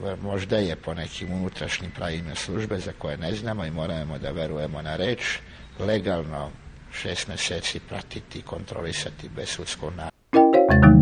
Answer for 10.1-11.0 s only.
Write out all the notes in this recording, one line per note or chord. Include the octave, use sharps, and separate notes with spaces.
C#4 E4 A#4 D#5 G5
F#4 C5 C#5 F5
D#2 C3 G#3 A6
D3 D#3 F#3 G3 A3 D#4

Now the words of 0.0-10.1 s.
Možda je po nekim unutrašnjim pravima službe za koje ne znamo i moramo da verujemo na reč, legalno šest meseci pratiti i kontrolisati bez sudskog